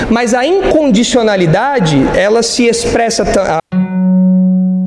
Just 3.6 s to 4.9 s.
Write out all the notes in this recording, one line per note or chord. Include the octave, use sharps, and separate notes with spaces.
F#3